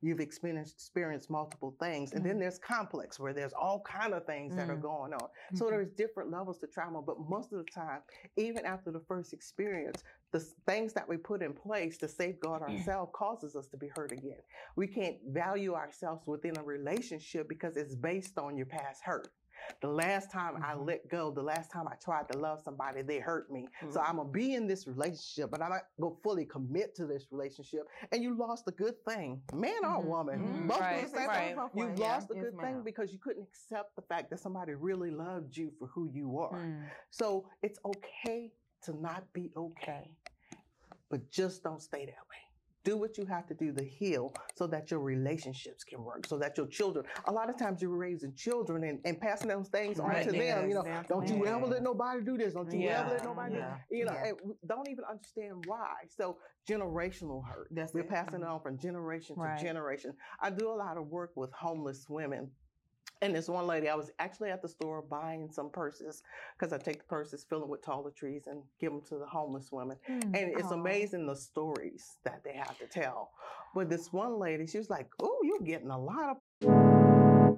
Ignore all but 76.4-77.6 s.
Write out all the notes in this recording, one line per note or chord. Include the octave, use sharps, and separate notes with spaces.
A2 D3 G#3 B3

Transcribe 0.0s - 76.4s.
you've experienced, experienced multiple things and then there's complex where there's all kind of things that are Mm. going on. So there's different levels to trauma but most of the time even after the first experience the things that we put in place to safeguard ourselves causes us to be hurt again. We can't value ourselves within a relationship because it's based on your past hurt The last time I Mhm. let go, the last time I tried to love somebody, they hurt me. So Mhm. I'm gonna be in this relationship, but I'm not gonna fully commit to this relationship. And you lost a good thing, man or Mhm. woman. Mhm. Both Right, of the same right. thing. You Yeah. lost a Yes, good thing because you couldn't accept the fact that somebody really loved you for who you are. Mm. So it's okay to not be okay, but just don't stay that way. Do what you have to do to heal so that your relationships can work, so that your children, a lot of times you're raising children and, and passing those things on to yeah, them. You know, exactly. don't you ever let nobody do this. Don't you Yeah, ever let nobody do You know, yeah. don't even understand why. So generational hurt. That's We're it. passing it on from generation to Right. generation. I do a lot of work with homeless women. And this one lady, I was actually at the store buying some purses because I take the purses, fill them with toiletries, and give them to the homeless women. Mm. And it's Aw. amazing the stories that they have to tell. But this one lady, she was like, "Oh, you're getting a lot of